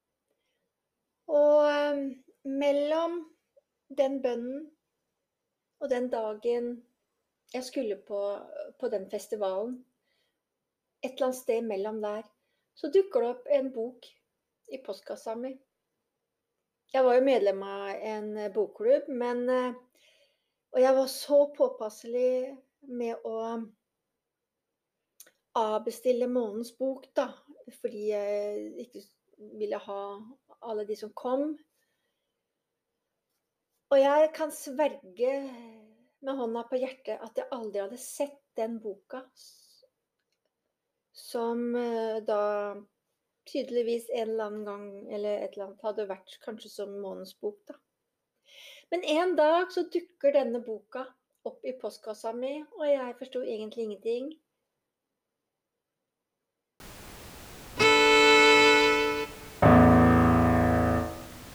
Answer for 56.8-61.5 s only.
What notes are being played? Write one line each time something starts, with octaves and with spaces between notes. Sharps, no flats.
D4 A4 B4
A1 E2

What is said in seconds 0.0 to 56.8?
Og eh, mellom den bønnen og den dagen jeg skulle på, på den festivalen, et eller annet sted mellom der, så dukker det opp en bok i postkassa mi. Jeg var jo medlem av en bokklubb, men eh, Og jeg var så påpasselig med å avbestille månedens bok, da. Fordi jeg ikke ville ha alle de som kom. Og jeg kan sverge med hånda på hjertet at jeg aldri hadde sett den boka som eh, da tydeligvis en eller annen gang eller et eller annet hadde vært kanskje som månedens bok, da. Men en dag så dukker denne boka opp i postkassa mi, og jeg forsto egentlig ingenting.